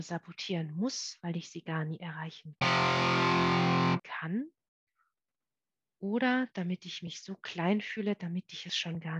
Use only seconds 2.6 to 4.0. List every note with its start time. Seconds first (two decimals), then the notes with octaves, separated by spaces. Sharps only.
2.61 C3 F3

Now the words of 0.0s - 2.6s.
sabotieren muss, weil ich sie gar nie erreichen